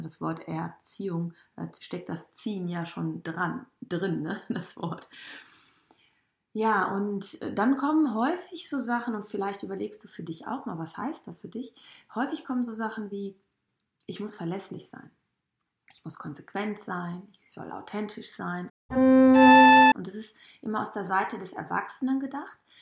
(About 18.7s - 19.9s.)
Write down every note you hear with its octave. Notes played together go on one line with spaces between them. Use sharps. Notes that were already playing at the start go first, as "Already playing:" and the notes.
C4
A5